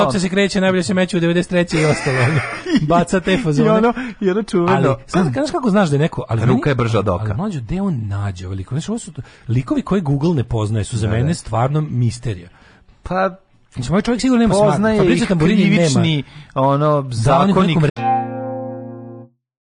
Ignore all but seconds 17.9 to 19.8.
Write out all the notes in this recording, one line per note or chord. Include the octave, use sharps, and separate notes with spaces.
A#2 C4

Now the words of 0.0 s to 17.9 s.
loptice se kreće, najbolje se meće u 93. i ostalo. Baca te I fazone. ono, i ono čuveno. Ali, znaš, znaš kako znaš da je neko... Ali Ruka je brža od oka. Ali mlađo, gde on nađe ovaj lik? Znaš, ovo su likovi koje Google ne poznaje su za Da, mene da. stvarno misterija. Pa, Znači, moj čovjek sigurno nema poznaje Fabricio i Tamburini nema. ono, Da, zakonik.